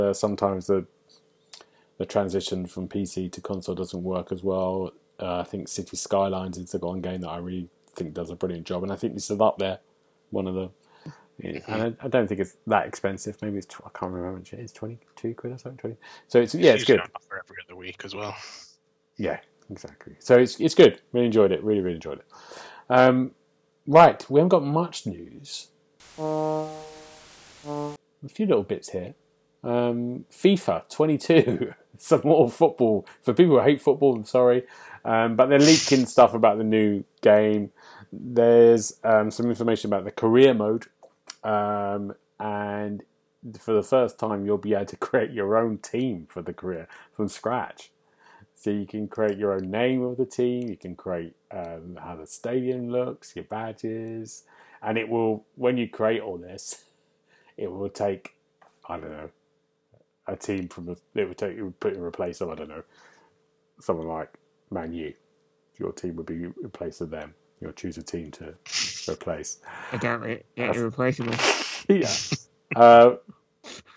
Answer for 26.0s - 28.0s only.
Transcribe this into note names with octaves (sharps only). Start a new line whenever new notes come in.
D#3
D3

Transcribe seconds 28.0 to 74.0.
A few little bits here. Um, FIFA 22. Some more football for people who hate football. I'm sorry, um, but they're leaking stuff about the new game. There's um, some information about the career mode, um, and for the first time, you'll be able to create your own team for the career from scratch. So you can create your own name of the team. You can create um, how the stadium looks, your badges, and it will. When you create all this, it will take. I don't know. A team from a, it would take it would put in replace of I don't know someone like Man U. Your team would be in place of them. You'll choose a team to replace. I doubt it. Yeah, irreplaceable. Yeah. Uh,